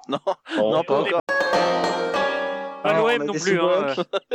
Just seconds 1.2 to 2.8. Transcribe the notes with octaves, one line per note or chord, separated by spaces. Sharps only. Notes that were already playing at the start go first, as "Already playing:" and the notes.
C#5
C5
F3 C4 D#4 A#4
A#4
G3 C#4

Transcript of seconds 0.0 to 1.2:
Non, Oh, non, pas On encore.